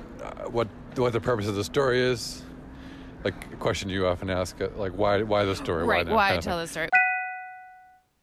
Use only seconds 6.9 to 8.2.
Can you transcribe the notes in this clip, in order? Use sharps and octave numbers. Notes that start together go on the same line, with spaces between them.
F#5 F#6 B6 D#7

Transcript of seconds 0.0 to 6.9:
uh, what what the purpose of the story is. Like a question you often ask, uh, like why why the story? Right. Why kind of tell the story?